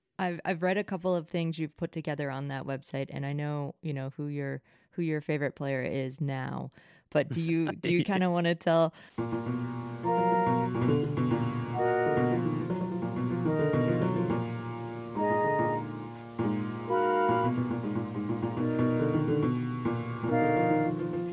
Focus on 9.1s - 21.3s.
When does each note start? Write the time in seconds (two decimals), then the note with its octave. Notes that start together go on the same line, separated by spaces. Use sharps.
9.18 A#2
9.32 A#2
9.46 B2
10.03 F3 A#4 F5 A#5
10.18 F#3
10.32 F#3
10.46 B2
10.75 A#2
10.81 B2
10.88 D3
11.03 D3
11.17 B2
11.31 A#2
11.74 F#4 A#4 D#5 F#5
12.06 D3
12.17 B2
12.31 F3
12.45 D#3
12.59 F3
12.70 F#3
12.81 F#3
12.91 F3
13.02 A#2
13.16 B2
13.31 F3
13.45 D#3 D#4 A#4 D#5
13.59 D3
13.73 B2
13.88 F3
14.02 F#3
14.16 F3
14.30 A#2
15.15 G#2 G#4 D#5 A#5
15.30 A#2
15.44 D3
15.59 A#2
16.39 A#2
16.44 G#2
16.87 F#4 A#4 F5 B5
17.29 A#2
17.43 B2
17.57 B2
17.70 A#2
17.83 G#2
17.95 A#2
18.15 G#2
18.29 A#2
18.42 A#2
18.57 B2 D#4 A#4 D5
18.79 B2
19.00 D3
19.14 D#3
19.28 D3
19.43 B2
19.85 A#2
20.23 A#2
20.28 B2 D#4 A#4 D5 F5
20.42 D3
20.56 F3
20.70 D#3
20.84 F3
20.99 F3
21.13 F3